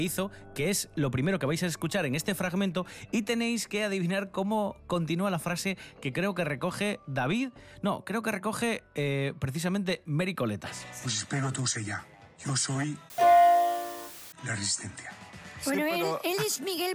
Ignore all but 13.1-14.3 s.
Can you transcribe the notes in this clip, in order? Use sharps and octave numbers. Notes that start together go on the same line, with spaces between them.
D4 F4 A#4 F5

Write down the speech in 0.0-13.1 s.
hizo, que es lo primero que vais a escuchar en este fragmento, y tenéis que adivinar cómo continúa la frase que creo que recoge David. No, creo que recoge eh, precisamente Mary Coletas. Pues espero tú ya. Yo soy